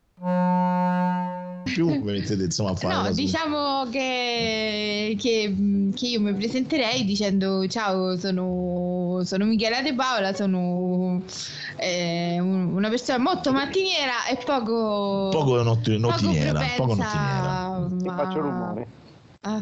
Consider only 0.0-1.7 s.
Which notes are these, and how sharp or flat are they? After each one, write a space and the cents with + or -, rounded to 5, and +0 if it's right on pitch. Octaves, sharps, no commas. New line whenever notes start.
F#3 -45